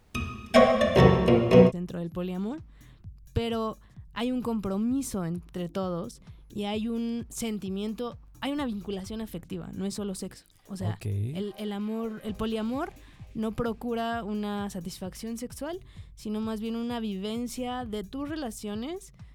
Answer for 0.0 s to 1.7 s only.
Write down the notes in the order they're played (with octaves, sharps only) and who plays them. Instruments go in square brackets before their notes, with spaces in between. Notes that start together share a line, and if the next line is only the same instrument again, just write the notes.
[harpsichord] D#6
C5 C#5 D#5 E5 F#5 G5
D5
C2 F#2 F#3 A4
A#2
F#2 B2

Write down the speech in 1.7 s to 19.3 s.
dentro del poliamor, pero hay un compromiso entre todos y hay un sentimiento, hay una vinculación afectiva, no es solo sexo. O sea, el, el amor, el poliamor no procura una satisfacción sexual, sino más bien una vivencia de tus relaciones